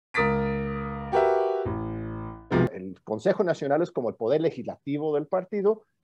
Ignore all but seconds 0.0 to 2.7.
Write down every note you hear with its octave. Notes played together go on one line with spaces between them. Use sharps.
C#2 A#4 D#6 A6 B6 D7
F#4 G4 A#4 B4 E5
A1
B1 C3 F3 G#3 B3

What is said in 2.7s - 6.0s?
El Consejo Nacional es como el Poder Legislativo del partido,